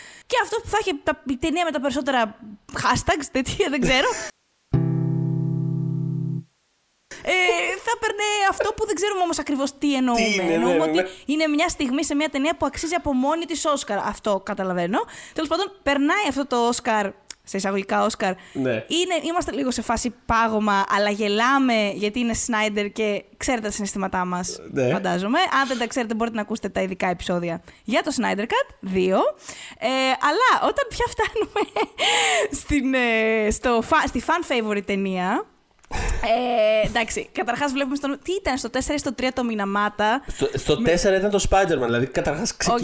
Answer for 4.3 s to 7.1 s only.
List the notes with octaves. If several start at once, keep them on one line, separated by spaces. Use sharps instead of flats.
C3 E3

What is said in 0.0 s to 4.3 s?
Και αυτό που θα είχε τα, η ταινία με τα περισσότερα hashtags, τέτοια δεν ξέρω,